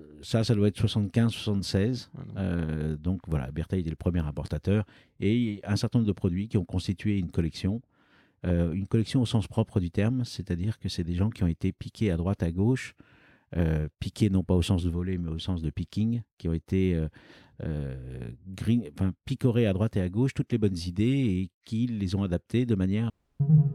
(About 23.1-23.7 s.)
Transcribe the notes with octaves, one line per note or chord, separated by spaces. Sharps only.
C#3
D#3
C#3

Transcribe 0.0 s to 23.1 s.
Ça, ça doit être 75-76. Euh, donc voilà, Berthaud est le premier importateur. Et un certain nombre de produits qui ont constitué une collection. Euh, une collection au sens propre du terme, c'est-à-dire que c'est des gens qui ont été piqués à droite, à gauche, euh, piqués non pas au sens de voler, mais au sens de picking, qui ont été euh, euh, picorés à droite et à gauche toutes les bonnes idées et qui les ont adaptées de manière